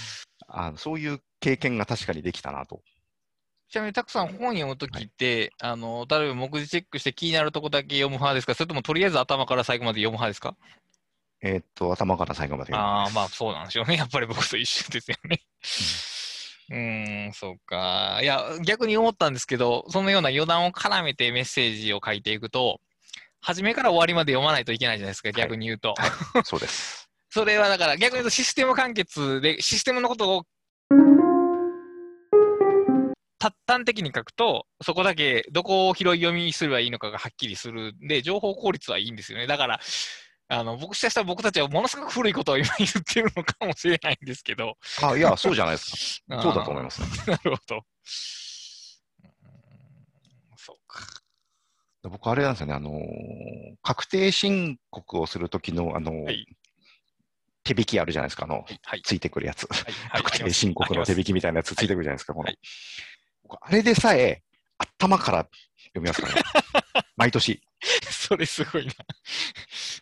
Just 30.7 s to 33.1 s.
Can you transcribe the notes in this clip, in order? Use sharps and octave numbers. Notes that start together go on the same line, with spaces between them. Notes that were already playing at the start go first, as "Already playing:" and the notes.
C#4
D#4
C#4
F4
G#4
G4
C4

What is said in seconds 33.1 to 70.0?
た端的に書くと、そこだけどこを拾い読みすればいいのかがはっきりするんで、情報効率はいいんですよね。だから、あの僕したしたら僕たちはものすごく古いことを今言ってるのかもしれないんですけど。あ、いや、そうじゃないですか。そうだと思いまますね。す。なるほど。うーんそうか。僕、あれなんですよね、あのー確定申告をするときの、あのーはい手引きあるじゃないですか、あの、はい。はい。ついてくるやつ。はい。はい確定申告の手引きみたいなやつついてくるじゃないですか、このあれでさえ、頭から読みますからね。毎年。それすごいな。